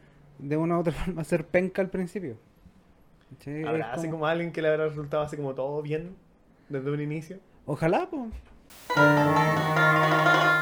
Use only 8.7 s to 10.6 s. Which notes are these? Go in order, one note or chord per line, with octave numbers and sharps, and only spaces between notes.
B4
D3 A#4
A4
D#3
A4
D#3 F#4
F4
F4
F#4
F4
F#4
F4
F#4
F4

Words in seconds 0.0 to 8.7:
de una u otra forma hacer penca al principio. ¿Cachai? Habrá Es así como- como alguien que le habrá resultado así como todo bien desde un inicio. Ojalá, po.